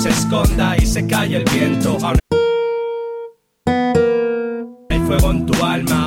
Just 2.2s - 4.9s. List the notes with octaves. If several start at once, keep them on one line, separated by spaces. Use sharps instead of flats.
A#4
B3
A#3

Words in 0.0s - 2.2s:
se esconda y se calle el viento, aún